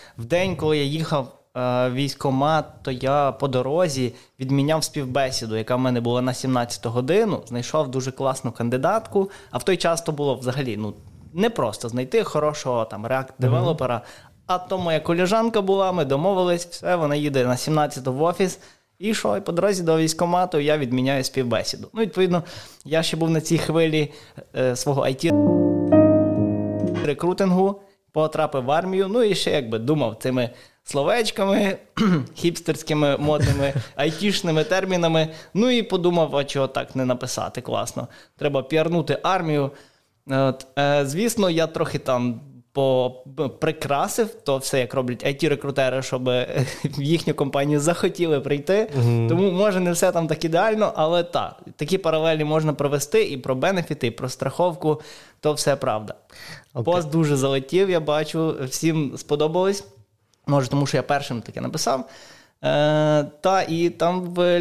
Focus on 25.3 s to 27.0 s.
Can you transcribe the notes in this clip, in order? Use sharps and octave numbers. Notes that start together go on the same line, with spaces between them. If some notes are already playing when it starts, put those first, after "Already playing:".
Already playing: G#2 D4
F3
G#1 D#4 D#5
G#2
F3